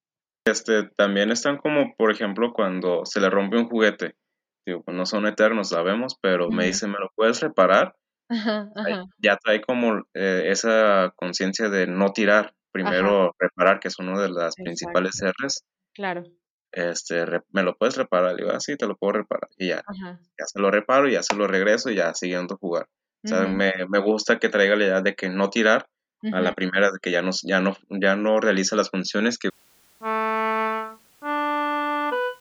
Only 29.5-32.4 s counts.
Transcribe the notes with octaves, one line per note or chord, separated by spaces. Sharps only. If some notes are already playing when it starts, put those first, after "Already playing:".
A3
D4
B4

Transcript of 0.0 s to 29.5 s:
Este, también están como, por ejemplo, cuando se le rompe un juguete. Digo, pues no son eternos, sabemos, pero me dice, ¿me lo puedes reparar? Ya trae como eh, esa conciencia de no tirar, primero reparar, que es uno de las principales R's. Claro. Este, ¿me lo puedes reparar? Digo, ah, sí, te lo puedo reparar. Y ya, ya se lo reparo, ya se lo regreso y ya siguiendo a jugar. O sea, me, me, gusta que traiga la idea de que no tirar, a la primera de que ya no, ya no, ya no realiza las funciones que